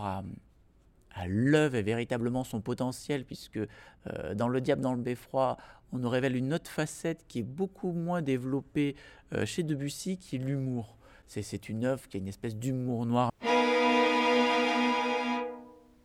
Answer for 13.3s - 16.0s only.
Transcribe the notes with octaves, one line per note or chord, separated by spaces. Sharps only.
B3 D#4 A#4 B4 F5 G#5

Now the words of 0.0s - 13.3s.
à, l'œuvre et véritablement son potentiel, puisque euh, dans Le Diable dans le Beffroi, on nous révèle une autre facette qui est beaucoup moins développée euh, chez Debussy, qui est l'humour. C'est une œuvre qui a une espèce d'humour noir,